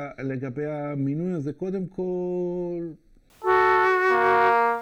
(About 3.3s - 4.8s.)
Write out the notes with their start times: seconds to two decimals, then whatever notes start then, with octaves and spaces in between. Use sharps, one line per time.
3.44 F#4 A4
4.11 A#3